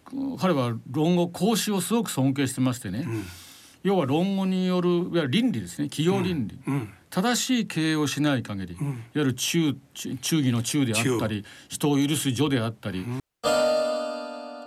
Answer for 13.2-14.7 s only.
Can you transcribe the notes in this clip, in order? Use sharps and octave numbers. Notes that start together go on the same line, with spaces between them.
A#3 B3 D4 D#5 F5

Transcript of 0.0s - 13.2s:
彼は論語孔子をすごく尊敬してましてね、うん、要は論語によるいわゆる倫理ですね。企業倫理、うん、正しい経営をしない限り、いわゆる忠忠義の忠であったり人を許す序であったり、